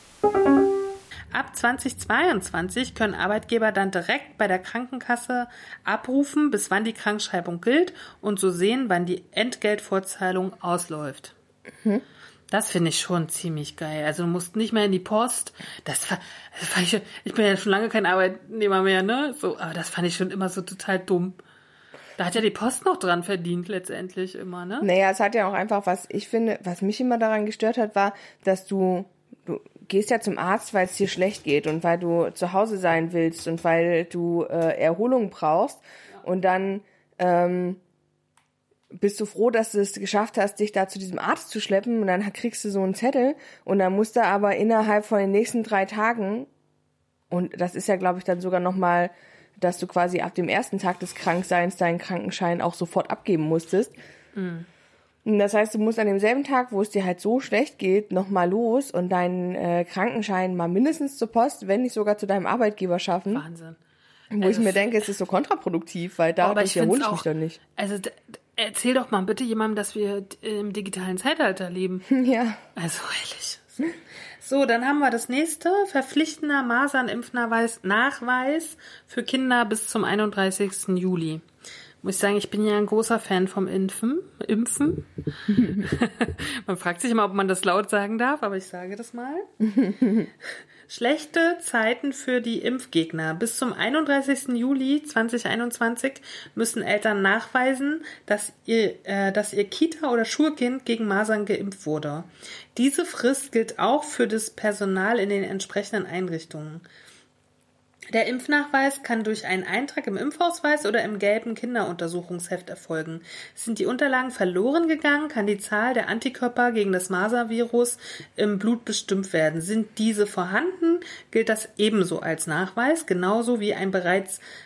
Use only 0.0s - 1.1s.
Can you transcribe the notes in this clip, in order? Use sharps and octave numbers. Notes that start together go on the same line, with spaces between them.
G#4
G4
C#4
G4